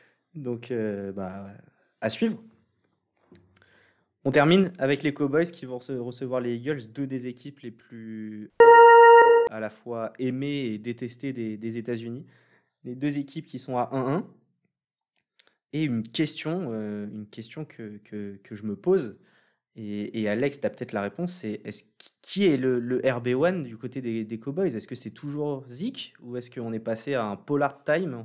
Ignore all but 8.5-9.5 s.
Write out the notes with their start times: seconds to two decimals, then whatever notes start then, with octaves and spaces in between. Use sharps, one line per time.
8.60 A#4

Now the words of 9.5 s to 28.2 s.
à la fois aimées et détestées des, des États-Unis. Les deux équipes qui sont à 1-1. Et une question, euh, une question que, que, je me pose, et, Alex, tu as peut-être la réponse, c'est est-ce, qui est le, le RB1 du côté des, Cowboys? Est-ce que c'est toujours Zeke ou est-ce qu'on est passé à un polar time en